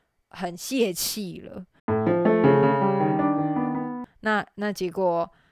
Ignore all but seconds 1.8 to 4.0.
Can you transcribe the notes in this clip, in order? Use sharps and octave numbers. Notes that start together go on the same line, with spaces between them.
A2
F3
A3
C#3
C#3
G3
D#3
D4
D#3
B3
B3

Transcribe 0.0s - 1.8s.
很泄气了。